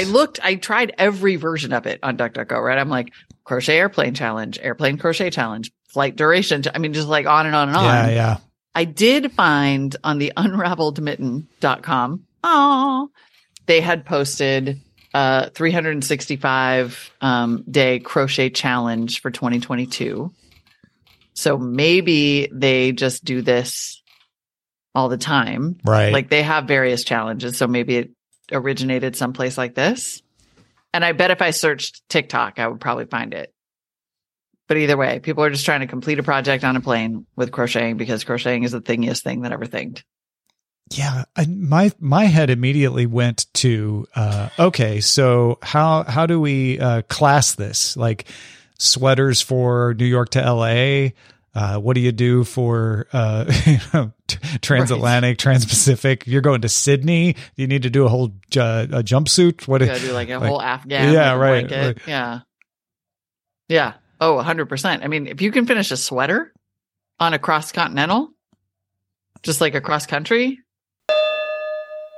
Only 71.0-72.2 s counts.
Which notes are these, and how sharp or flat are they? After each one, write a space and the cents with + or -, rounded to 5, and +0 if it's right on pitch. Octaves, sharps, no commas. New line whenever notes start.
D#5 -20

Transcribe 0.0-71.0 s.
I looked, I tried every version of it on DuckDuckGo, right? I'm like, crochet airplane challenge, airplane crochet challenge, flight duration. I mean, just like on and on and on. yeah. Yeah. I did find on the unraveledmitten.com, oh, they had posted a 365 um, day crochet challenge for 2022. So maybe they just do this all the time. Right. Like they have various challenges. So maybe it originated someplace like this. And I bet if I searched TikTok, I would probably find it. But either way, people are just trying to complete a project on a plane with crocheting because crocheting is the thingiest thing that ever thinked. Yeah, I, my my head immediately went to uh, okay, so how how do we uh, class this? Like sweaters for New York to L.A. Uh, what do you do for uh, you know, t- transatlantic, transpacific? You're going to Sydney. You need to do a whole ju- a jumpsuit. What? You gotta do like a whole Afghan yeah, like right, right. Yeah. Yeah. Oh, 100%. I mean, if you can finish a sweater on a cross continental, just like a cross country,